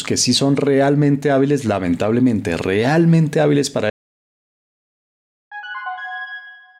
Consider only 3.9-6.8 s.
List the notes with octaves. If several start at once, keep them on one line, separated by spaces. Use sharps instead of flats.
G#5
F#6
C6
F#5
G#6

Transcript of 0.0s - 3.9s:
que sí son realmente hábiles, lamentablemente, realmente hábiles para